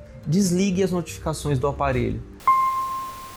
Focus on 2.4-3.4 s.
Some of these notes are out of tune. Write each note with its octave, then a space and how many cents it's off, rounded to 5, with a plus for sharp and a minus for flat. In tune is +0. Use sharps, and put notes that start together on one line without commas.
C6 +15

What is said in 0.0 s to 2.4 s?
desligue as notificações do aparelho.